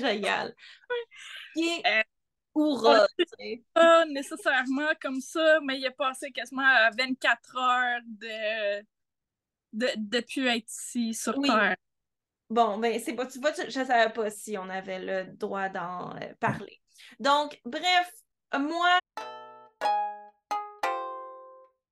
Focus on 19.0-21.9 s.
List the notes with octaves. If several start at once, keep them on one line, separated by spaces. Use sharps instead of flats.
B2 A4
G#3 C#5 G#5
G#4
F4 G4 A4 C5